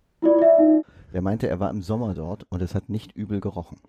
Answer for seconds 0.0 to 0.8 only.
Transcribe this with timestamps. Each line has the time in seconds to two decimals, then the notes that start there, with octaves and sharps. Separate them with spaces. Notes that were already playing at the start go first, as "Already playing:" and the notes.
0.22 E4 F4 D5
0.39 D5 E5
0.58 D#4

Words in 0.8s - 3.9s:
der meinte, er war im Sommer dort und es hat nicht übel gerochen.